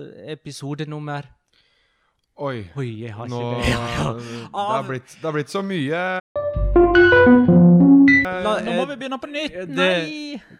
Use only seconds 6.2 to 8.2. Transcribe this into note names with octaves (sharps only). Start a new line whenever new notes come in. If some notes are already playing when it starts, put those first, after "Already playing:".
D5
G1
F4
F#6
B4
B3
F3
C#4
B6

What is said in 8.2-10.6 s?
La- Nå må vi begynne på nytt! det- Nei!